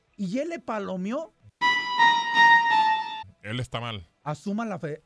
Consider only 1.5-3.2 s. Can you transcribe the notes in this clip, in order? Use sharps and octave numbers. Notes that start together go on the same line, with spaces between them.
B5
A#5
A#5
A5